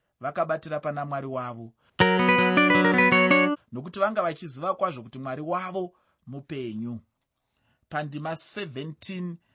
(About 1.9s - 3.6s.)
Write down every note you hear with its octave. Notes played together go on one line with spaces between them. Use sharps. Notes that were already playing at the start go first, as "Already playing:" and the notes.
F#3 A#4
B3
B4
F#3
D4 D5
F#3 B4
A#4
B3 B4
F#3 C#5
D4 C#5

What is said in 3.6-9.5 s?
nokuti vanga vachiziva kwazvo kuti mwari wavo mupenyu. Pandima 17